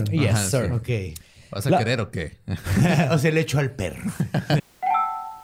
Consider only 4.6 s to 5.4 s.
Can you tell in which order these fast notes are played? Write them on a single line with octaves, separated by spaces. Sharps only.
F#5 G5 A5 E6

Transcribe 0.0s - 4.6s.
yes, Ajá, sir. sí. Ok. ¿Vas a La- querer o qué? o sea, le echó al perro.